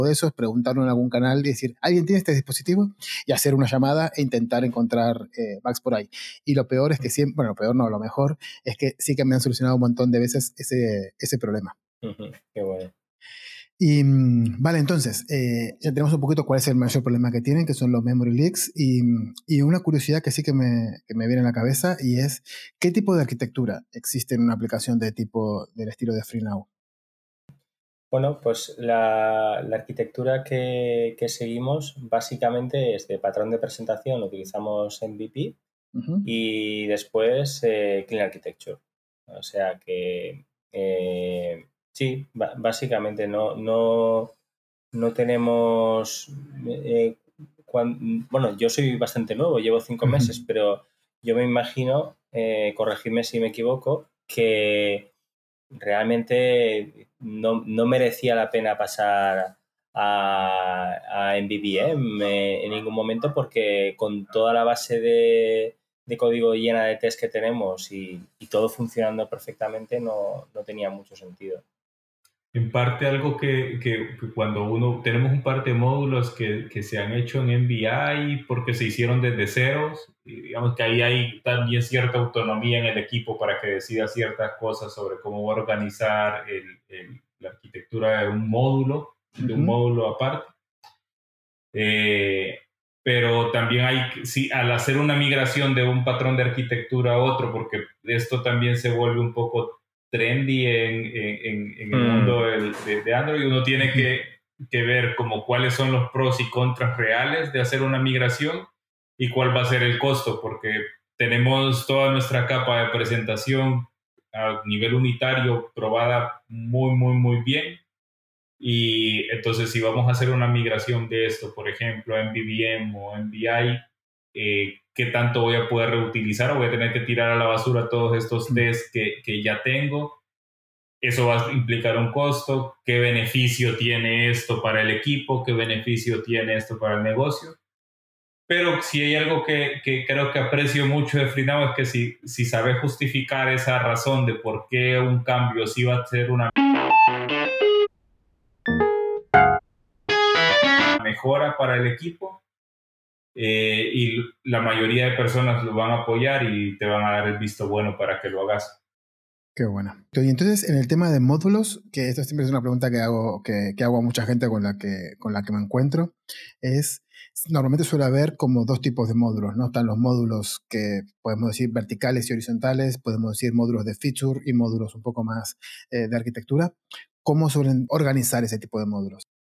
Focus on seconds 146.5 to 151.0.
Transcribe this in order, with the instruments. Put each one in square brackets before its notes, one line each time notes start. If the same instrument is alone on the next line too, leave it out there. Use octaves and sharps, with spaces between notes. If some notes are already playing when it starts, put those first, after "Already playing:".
[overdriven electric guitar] C#4
C2
A5
B2
D3
C5
G#4
[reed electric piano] E2 A#3 A6
G#4 A#4
[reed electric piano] C#2 F#2 [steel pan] G#4 F5 F#5
[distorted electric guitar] G#4
B4 E5
D5
C#4
D4 E4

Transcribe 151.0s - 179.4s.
mejora para el equipo, eh, y la mayoría de personas lo van a apoyar y te van a dar el visto bueno para que lo hagas. Qué bueno. Y entonces, en el tema de módulos, que esto siempre es una pregunta que hago, que, que, hago a mucha gente con la que, con la que me encuentro, es, normalmente suele haber como dos tipos de módulos, ¿no? Están los módulos que podemos decir verticales y horizontales, podemos decir módulos de feature y módulos un poco más eh, de arquitectura. ¿Cómo suelen organizar ese tipo de módulos?